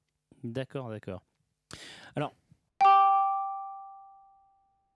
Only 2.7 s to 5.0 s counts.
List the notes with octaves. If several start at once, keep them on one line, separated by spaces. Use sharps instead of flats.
G5 D6